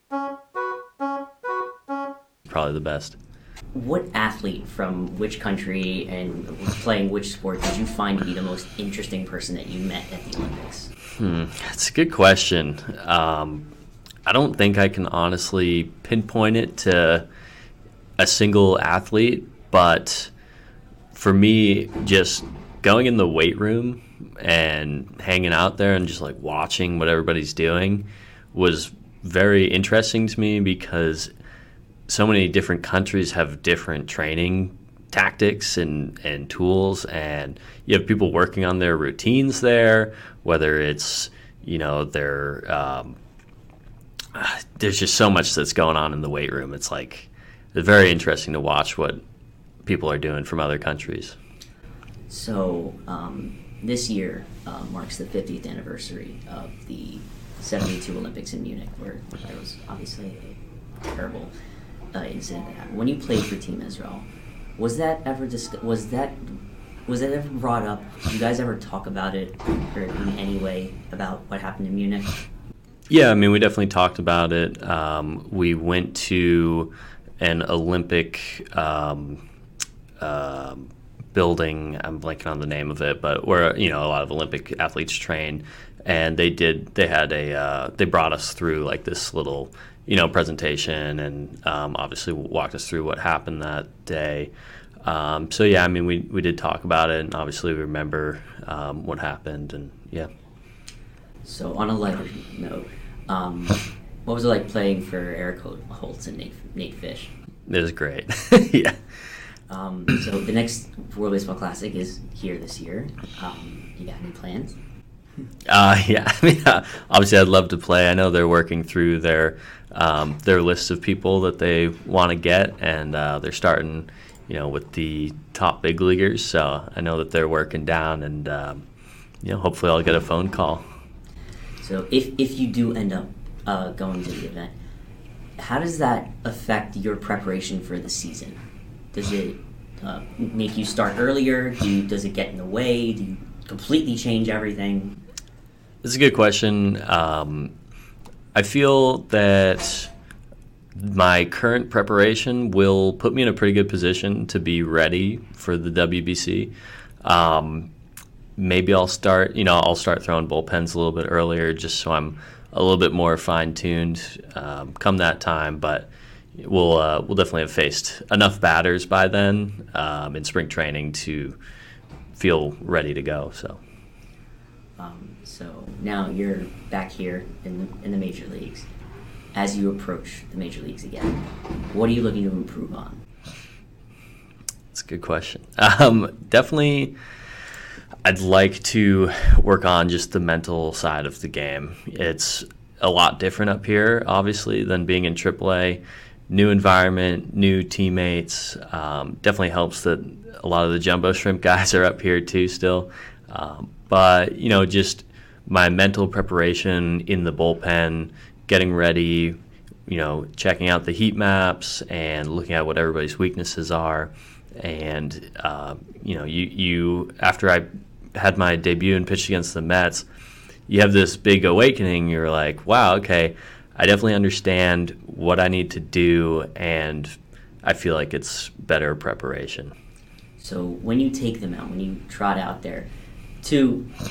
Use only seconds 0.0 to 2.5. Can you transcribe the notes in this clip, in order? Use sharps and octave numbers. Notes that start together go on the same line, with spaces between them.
C#4
F#4 B4
C#4
F#4 B4
C#4